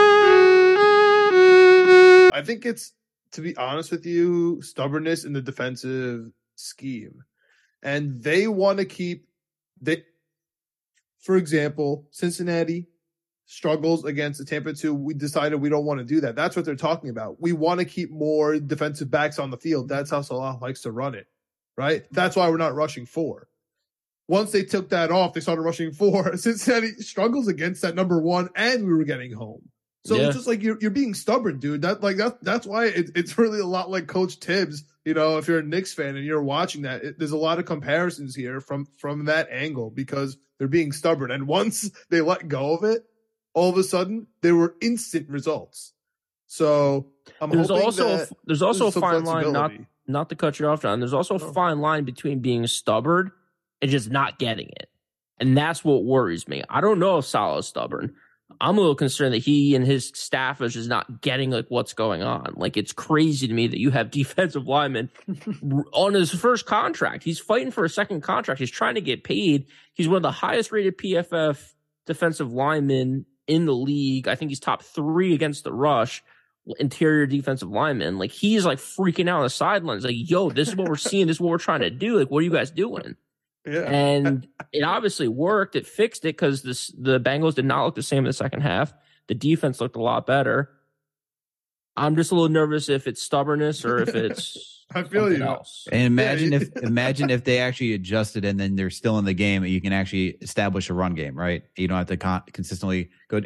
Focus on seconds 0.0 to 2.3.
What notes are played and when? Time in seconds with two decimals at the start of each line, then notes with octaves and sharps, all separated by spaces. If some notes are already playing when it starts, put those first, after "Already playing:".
Already playing: G#4
0.23 F#4
0.78 G#4
1.33 F#4
1.87 F#4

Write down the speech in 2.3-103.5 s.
I think it's to be honest with you, stubbornness in the defensive scheme, and they want to keep they. For example, Cincinnati struggles against the Tampa 2, we decided we don't want to do that. That's what they're talking about. We want to keep more defensive backs on the field. That's how Salah likes to run it, right? That's why we're not rushing four. Once they took that off, they started rushing four. Cincinnati struggles against that number one and we were getting home. So yeah. it's just like you're, you're being stubborn, dude. That like that, that's why it, it's really a lot like Coach Thibs. You know, if you're a Knicks fan and you're watching that, it, there's a lot of comparisons here from from that angle because they're being stubborn. And once they let go of it, all of a sudden there were instant results. So I'm there's also there's also a fine line not not to cut you off, John. There's also a oh. fine line between being stubborn and just not getting it, and that's what worries me. I don't know if Salah's stubborn. I'm a little concerned that he and his staff is just not getting like what's going on. Like it's crazy to me that you have defensive linemen on his first contract. He's fighting for a second contract. He's trying to get paid. He's one of the highest rated PFF defensive linemen in the league. I think he's top three against the rush interior defensive lineman. Like he's like freaking out on the sidelines. Like, yo, this is what we're seeing. This is what we're trying to do. Like, what are you guys doing? Yeah. And it obviously worked. It fixed it because this the Bengals did not look the same in the second half. The defense looked a lot better. I'm just a little nervous if it's stubbornness or if it's I feel something you. else. And imagine if imagine if they actually adjusted and then they're still in the game. You can actually establish a run game, right? You don't have to con- consistently go.